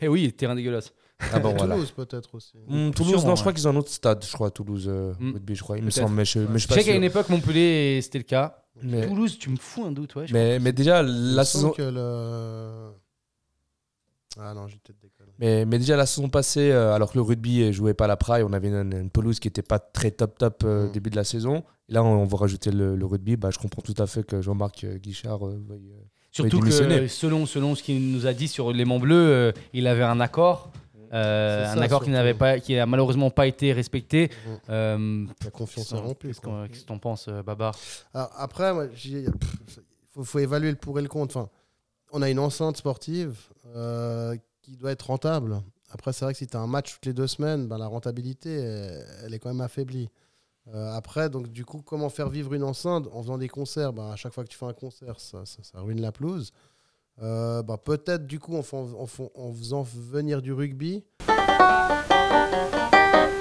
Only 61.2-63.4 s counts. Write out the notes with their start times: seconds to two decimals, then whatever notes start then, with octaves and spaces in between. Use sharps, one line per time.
61.28 A3 A4
61.38 G4
61.48 D4 G4
61.60 F#4
61.69 A3
61.90 D4
62.10 F#3 G4
62.31 A#3 D4
62.52 F#3
62.73 A#3 D4
62.93 D#3 G4
63.13 F#3 C4 D#4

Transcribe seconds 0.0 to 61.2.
Eh oui, terrain dégueulasse. Ah bon, voilà. Toulouse peut-être aussi. Hum, Toulouse, Sûrement, non, je crois ouais. qu'ils ont un autre stade, je crois, à Toulouse, euh, Hum. rugby, je crois, il me semble, mais je, mais je suis Je pas sais qu'à une époque, Montpellier, c'était le cas. Mais- Toulouse, tu me fous un doute, ouais. je Mais, mais déjà, la saison, que le... Ah non, j'ai peut-être déconné. mais, mais déjà la saison passée, euh, alors que le rugby jouait pas à la Praille, on avait une, une pelouse qui était pas très top top euh, Mm. début de la saison. Et là, on, on va rajouter le, le rugby. Bah, je comprends tout à fait que Jean-Marc Guichard veuille, Surtout que selon, selon ce qu'il nous a dit sur l'aimant bleu, euh, il avait un accord. Euh, un ça, accord qui n'avait pas, qui a malheureusement pas été respecté. Mhm. Euh, La confiance qu'on- rompue. Qu'est-ce qu'on- t'en penses, euh, Babar Alors, après, il faut, faut évaluer le pour et le contre. Enfin, on a une enceinte sportive euh, qui doit être rentable. Après, c'est vrai que si tu as un match toutes les deux semaines, ben, la rentabilité, elle, elle est quand même affaiblie. Euh, après, donc, du coup, comment faire vivre une enceinte en faisant des concerts? Ben, À chaque fois que tu fais un concert, ça, ça- ça ruine la pelouse. Euh, ben, Peut-être, du coup, en, en en faisant venir du rugby.